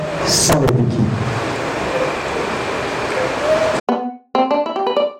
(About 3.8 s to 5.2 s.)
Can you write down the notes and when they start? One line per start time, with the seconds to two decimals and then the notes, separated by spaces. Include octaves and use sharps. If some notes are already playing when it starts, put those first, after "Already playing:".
3.89 B3
4.35 C4
4.51 D4
4.66 E4
4.76 G4
4.87 B4
4.97 D5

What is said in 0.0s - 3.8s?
sans les béquilles